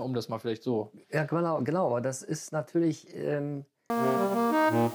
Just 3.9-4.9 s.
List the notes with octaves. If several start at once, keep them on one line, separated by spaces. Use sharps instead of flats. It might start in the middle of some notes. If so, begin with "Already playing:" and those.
Already playing: A#3
C3
G3
A#3
D#4
A#2